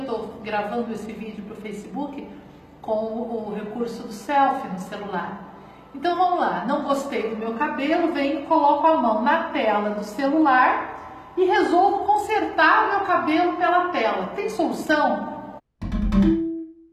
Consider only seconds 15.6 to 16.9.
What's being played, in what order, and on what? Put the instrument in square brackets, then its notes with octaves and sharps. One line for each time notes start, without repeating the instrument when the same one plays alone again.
[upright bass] B3
G#3
C4
G3
E4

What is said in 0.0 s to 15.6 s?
estou gravando esse vídeo para o Facebook com o recurso do selfie no celular. Então vamos lá, não gostei do meu cabelo, venho coloco a mão na tela do celular e resolvo consertar meu cabelo pela tela. Tem solução?